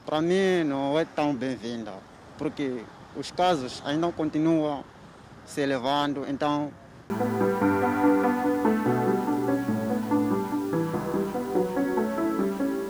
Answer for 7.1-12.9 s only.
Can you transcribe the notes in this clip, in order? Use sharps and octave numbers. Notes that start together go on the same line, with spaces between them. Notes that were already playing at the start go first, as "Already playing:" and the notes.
Already playing: A2 G3
B3
G3
G2
B3
D4
B3
D4
A3
B2
G3
D4
C#4
A2
B3
D4
G3
D4
E3
C#2
G3
B3
F#3
C#4
A3
E4
G3
C#4